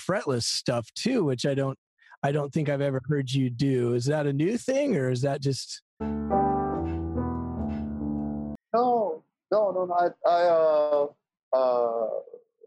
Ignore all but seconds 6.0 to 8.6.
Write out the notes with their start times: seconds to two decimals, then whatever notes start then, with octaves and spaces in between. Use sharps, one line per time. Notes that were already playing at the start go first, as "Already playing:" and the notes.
Already playing: D2 A4
6.30 D3 G3 B3 G4
6.72 E2
7.15 B2 B3
7.57 D2
7.99 D3 A3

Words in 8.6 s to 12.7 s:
No, no, no. no. I, I, uh, uh,